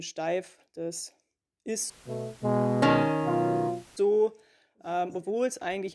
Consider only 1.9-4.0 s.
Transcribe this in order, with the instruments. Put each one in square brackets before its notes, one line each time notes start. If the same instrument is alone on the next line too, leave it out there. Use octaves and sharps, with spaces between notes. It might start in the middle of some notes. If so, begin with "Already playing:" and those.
[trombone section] B2 A3
B2 G#3
[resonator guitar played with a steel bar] D#3 C#4
[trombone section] B2 F#3 F4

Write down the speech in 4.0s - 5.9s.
so, äh, obwohl es eigentlich